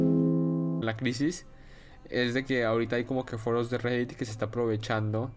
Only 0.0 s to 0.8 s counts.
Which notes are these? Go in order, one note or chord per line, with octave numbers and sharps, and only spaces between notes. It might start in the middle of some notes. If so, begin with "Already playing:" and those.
Already playing: E3 G#3 C4